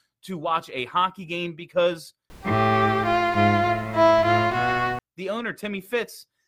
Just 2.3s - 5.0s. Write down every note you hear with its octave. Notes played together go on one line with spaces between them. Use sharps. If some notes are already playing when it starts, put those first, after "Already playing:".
A2 G4
F4
G#2 F4
A2
E4
A2 F4
B2 F#4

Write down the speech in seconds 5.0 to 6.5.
the owner, Timmy Fitz,